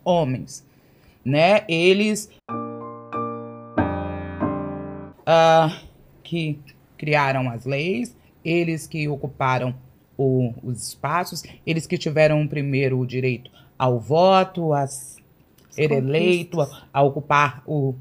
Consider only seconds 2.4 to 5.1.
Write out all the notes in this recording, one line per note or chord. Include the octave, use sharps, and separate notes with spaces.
A#2 A#3 D4 D6
C6
A#2 A#3 D4 D6
F2 D3 G3
F2 D3 G3 C6